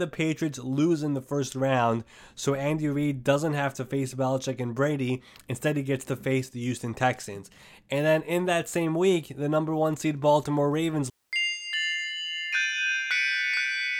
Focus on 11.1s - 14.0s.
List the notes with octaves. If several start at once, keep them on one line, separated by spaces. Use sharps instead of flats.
C7 F7
A6 F#7
F#6 G6 A6 D7 D#7
F#6 B6 C#7 D7
F#6 B6